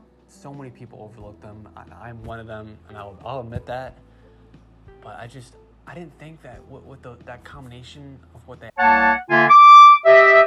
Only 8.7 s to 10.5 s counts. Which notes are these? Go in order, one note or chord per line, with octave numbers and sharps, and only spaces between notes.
C2 A#3 C#5 F#5 A5
D3 A#3 F4 E5 G#5
D6
G4 D#5 E5